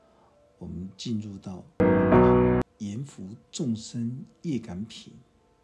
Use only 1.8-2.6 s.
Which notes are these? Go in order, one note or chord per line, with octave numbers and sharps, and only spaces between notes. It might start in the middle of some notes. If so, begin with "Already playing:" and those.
Already playing: G#1 F#2 D#3 F#3 A#3 B3
B1 B2 F#3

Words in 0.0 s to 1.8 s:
我们进入到